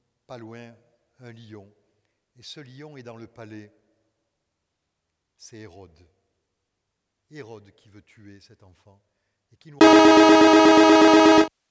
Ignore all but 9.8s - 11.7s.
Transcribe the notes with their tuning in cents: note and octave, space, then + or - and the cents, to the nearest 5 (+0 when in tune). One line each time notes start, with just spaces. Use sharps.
D#4 +40 G#4 +0